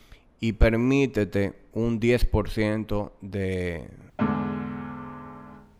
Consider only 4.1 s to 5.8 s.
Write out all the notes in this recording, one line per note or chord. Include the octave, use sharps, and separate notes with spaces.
E2 G#2 D3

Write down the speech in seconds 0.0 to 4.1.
y permítete un 10% de,